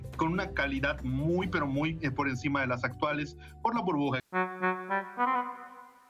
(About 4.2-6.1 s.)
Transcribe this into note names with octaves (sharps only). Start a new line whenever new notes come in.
F#3
F#3
G3
B3
C4
B3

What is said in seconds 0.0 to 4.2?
con una calidad muy, pero muy eh, por encima de las actuales por la burbuja